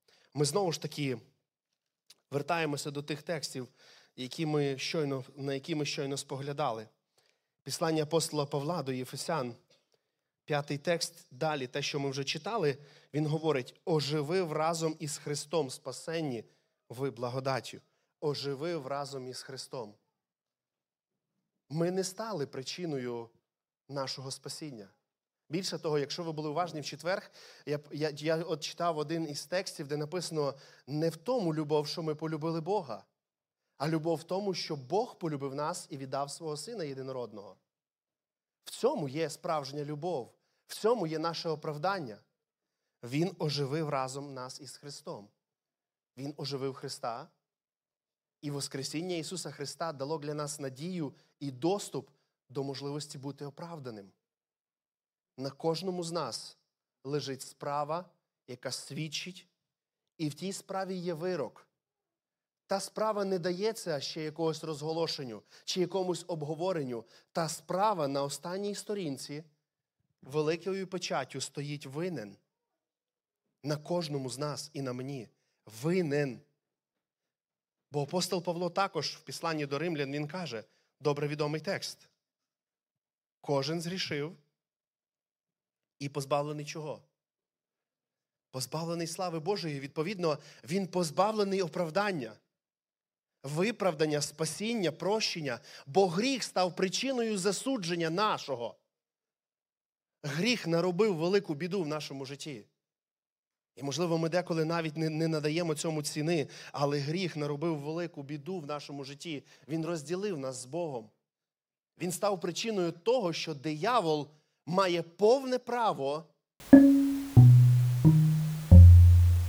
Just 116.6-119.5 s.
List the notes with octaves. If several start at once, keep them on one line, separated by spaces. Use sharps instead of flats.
C#4
B2
D#3
F2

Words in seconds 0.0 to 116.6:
Ми знову ж таки вертаємося до тих текстів, які ми щойно, на які ми щойно споглядали. Післання апостола Павла до Єфесян, п'ятий текст, далі, те, що ми вже читали, він говорить: оживив разом із Христом спасенні ви благодаттю. Оживив разом із Христом. Ми не стали причиною нашого спасіння. Більше того, якщо ви були уважні в четвер, я я, я от читав один із текстів, де написано не в тому любов, що ми полюбили Бога, а любов в тому, що Бог полюбив нас і віддав свого Сина єдинородного. В цьому є справжня любов, в цьому є наше оправдання. Він оживив разом нас із Христом. Він оживив Христа, і Воскресіння Ісуса Христа дало для нас надію і доступ до можливості бути оправданим. На кожному з нас лежить справа, яка свідчить, і в тій справі є вирок. Та справа не дається ще якогось розголошенню чи якомусь обговоренню. Та справа на останній сторінці великою печаттю стоїть винен. На кожному з нас і на мені. Винен. Бо апостол Павло також в післанні до римлян він каже добре відомий текст. Кожен зрішив і позбавлений чого? Позбавлений слави Божої, відповідно, він позбавлений оправдання, виправдання, спасіння, прощення, бо гріх став причиною засудження нашого. Гріх наробив велику біду в нашому житті. І, можливо, ми деколи навіть не, не надаємо цьому ціни, але гріх наробив велику біду в нашому житті. Він розділив нас з Богом. Він став причиною того, що диявол має повне право